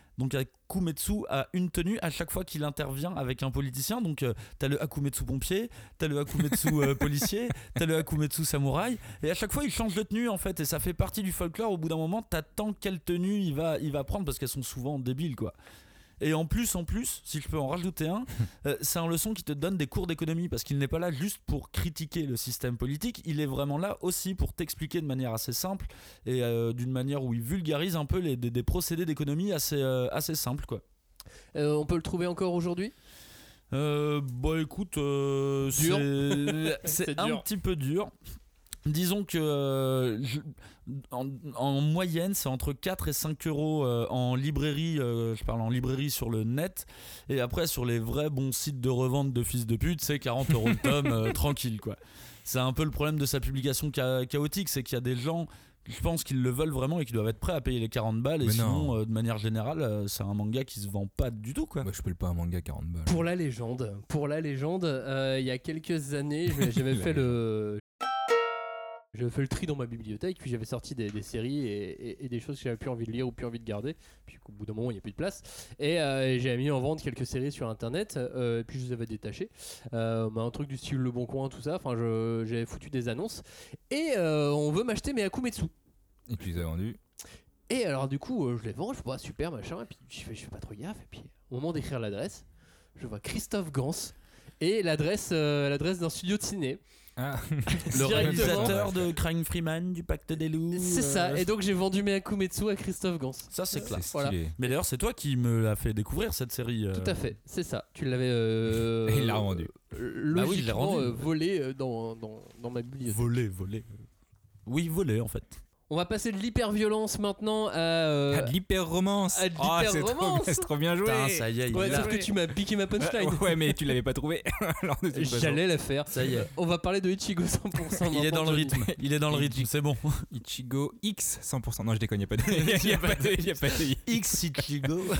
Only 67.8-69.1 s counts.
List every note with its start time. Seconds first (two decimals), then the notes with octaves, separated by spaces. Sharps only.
68.01 E5 G5
68.28 A#4 C#5 E5 F5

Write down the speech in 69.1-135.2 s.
j'avais fait le tri dans ma bibliothèque, puis j'avais sorti des, des séries et, et- et des choses que j'avais plus envie de lire ou plus envie de garder, puis qu'au bout d'un moment il n'y a plus de place. Et euh, j'ai mis en vente quelques séries sur internet, euh, et puis je les avais détachées, euh, bah, un truc du style Le Bon Coin, tout ça. Enfin, j'avais foutu des annonces et euh, on veut m'acheter mes Akumetsu. Et tu les as vendus. Et alors du coup, euh, je les vends, je vois super machin, et puis je fais, je fais pas trop gaffe, et puis au moment d'écrire l'adresse, je vois Christophe Gans et l'adresse euh, l'adresse d'un studio de ciné. Ah, Le réalisateur de Crying Freeman, du Pacte des loups. C'est ça, euh, et donc j'ai vendu mes Akumetsu à Christophe Gans. ça, c'est classe. stylé. Mais d'ailleurs, c'est toi qui me l'as fait découvrir cette série. euh, Tout à fait, c'est ça. Tu l'avais euh, Et il l'a revendu. euh, Bah oui, il l'a logiquement rendu. euh, volé euh, dans, dans, dans ma bibliothèque. Volé, volé. Oui, volé en fait. On va passer de l'hyperviolence maintenant à. euh, Ah, de l'hyper-romance. à de Oh, c'est trop, l'hyper-romance. bien- c'est trop bien joué. Putain, ça y est, il Ouais, l'a. sauf que tu m'as piqué ma punchline. Ouais, mais tu l'avais pas trouvé. J'allais la faire. Ça y est. On va parler de Ichigo 100%. Il est dans le rythme. Il est dans le rythme, c'est bon. Ichigo X 100%. Non, je déconne, il n'y a pas de. Il y a pas de. il y a pas de- X Ichigo.